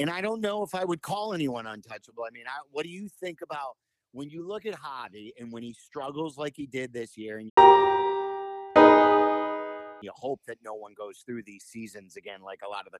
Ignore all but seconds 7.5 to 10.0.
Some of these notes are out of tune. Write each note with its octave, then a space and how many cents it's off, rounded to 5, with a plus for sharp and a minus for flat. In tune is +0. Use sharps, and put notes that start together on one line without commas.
G4 +0 A#5 +10
D#4 +0 G#4 -15 B4 +0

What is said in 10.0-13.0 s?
you hope that no one goes through these seasons again like a lot of the